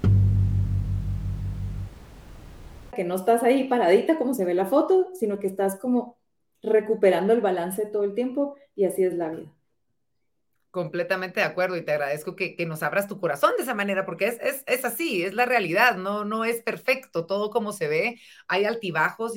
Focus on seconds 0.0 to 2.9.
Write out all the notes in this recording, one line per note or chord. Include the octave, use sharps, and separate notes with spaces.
G1 F#2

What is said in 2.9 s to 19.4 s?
que no estás ahí paradita como se ve la foto, sino que estás como recuperando el balance todo el tiempo y así es la vida. Completamente de acuerdo y te agradezco que, nos abras tu corazón de esa manera, porque es, es, así, es la realidad, no, no es perfecto, todo como se ve, hay altibajos